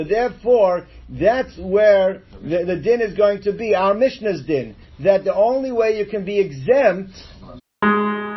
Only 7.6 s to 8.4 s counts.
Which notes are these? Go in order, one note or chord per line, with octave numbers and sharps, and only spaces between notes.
G#3